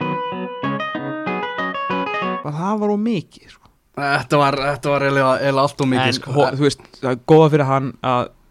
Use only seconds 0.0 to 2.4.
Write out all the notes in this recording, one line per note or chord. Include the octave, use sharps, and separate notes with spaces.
D#3 F#3 B3 B4
F#3 B3
C#3 G#3 C#4 C#5
D#5
C#3 B3 D#4
F#3 B3 G#4
B4
F#3 C#4 D#5
C#5
F#3 C#4 B4
G#4
D#5
F#3 B3 C#5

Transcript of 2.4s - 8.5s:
og það var of mikið sko. Þetta var, þetta var eiginlega, eiginlega allt og mikið sko. ho, þú veist, það er góða fyrir hann að